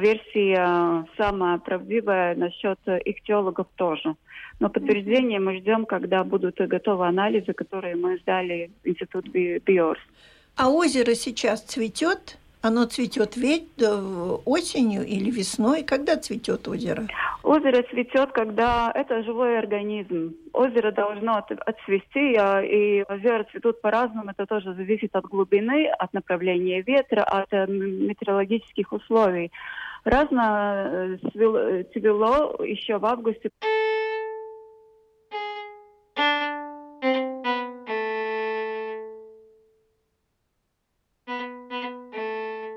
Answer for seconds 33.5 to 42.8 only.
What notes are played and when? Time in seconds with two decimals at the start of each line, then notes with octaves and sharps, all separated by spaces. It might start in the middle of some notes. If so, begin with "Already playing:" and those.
33.61 A4
35.32 G#4
36.17 D4
37.02 C4
37.44 B3
37.87 A3
41.28 B3
41.70 B3
42.13 A3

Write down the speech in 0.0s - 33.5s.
версия самая правдивая насчет ихтиологов тоже. Но подтверждение мы ждем, когда будут готовы анализы, которые мы сдали в Институт Биорс. А озеро сейчас цветет? Оно цветет ведь осенью или весной? Когда цветет озеро? Озеро цветет, когда это живой организм. Озеро должно отцвести, а, и озера цветут по-разному. Это тоже зависит от глубины, от направления ветра, от э, метеорологических условий. Разно э, цвело еще в августе,